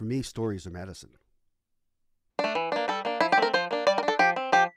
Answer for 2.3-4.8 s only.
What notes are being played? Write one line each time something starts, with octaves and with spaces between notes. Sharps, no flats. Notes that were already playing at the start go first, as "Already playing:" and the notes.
A3 D4
E3
A#3 D4
G3 A4
A#3 D4
F3 E4
G4
A3 C4 A#4
F3 C5
A#3 D4
G3 D5
A#4
D4
A4
F3 G4
C4
F3 G4